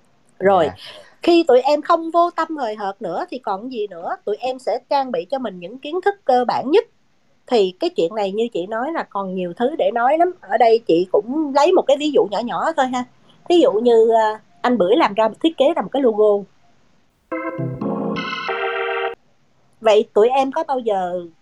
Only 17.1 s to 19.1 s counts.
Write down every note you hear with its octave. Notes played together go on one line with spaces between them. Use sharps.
E4 C5
C3 E3
F3 G#3 A#3 C4 C#4
C6 E6 F#6
G4 A#4 E5 F5 G5